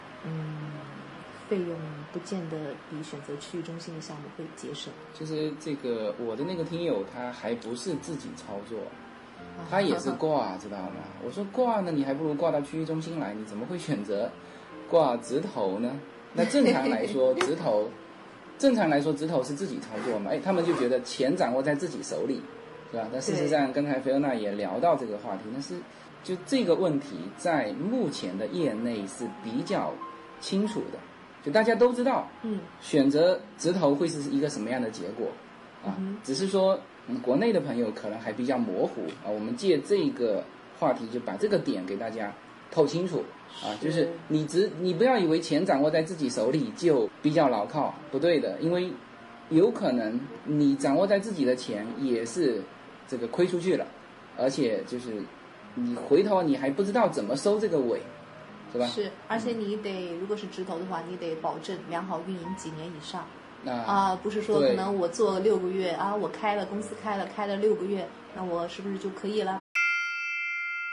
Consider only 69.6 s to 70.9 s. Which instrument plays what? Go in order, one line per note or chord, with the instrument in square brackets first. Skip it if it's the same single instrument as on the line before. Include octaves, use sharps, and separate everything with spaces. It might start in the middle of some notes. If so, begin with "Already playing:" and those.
[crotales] F6 C7 D7 E7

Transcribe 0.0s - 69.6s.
嗯，费用不见得比选择区域中心的项目会节省。其实这个我的那个听友他还不是自己操作，他也是挂，知道吗？我说挂呢，你还不如挂到区域中心来，你怎么会选择挂直投呢？那正常来说， 直投。正常来说，直投是自己操作嘛？哎，他们就觉得钱掌握在自己手里，是吧？但事实上，刚才菲欧娜也聊到这个话题，但是就这个问题在目前的业内是比较清楚的，就大家都知道，嗯，选择直投会是一个什么样的结果啊？只是说，嗯，国内的朋友可能还比较模糊啊。我们借这个话题，就把这个点给大家透清楚。啊，就是你只你不要以为钱掌握在自己手里就比较牢靠，不对的，因为有可能你掌握在自己的钱也是这个亏出去了，而且就是你回头你还不知道怎么收这个尾，是吧？是，而且你得如果是直投的话，你得保证良好运营几年以上。啊，啊，不是说可能我做六个月啊，我开了公司开了开了六个月，那我是不是就可以了？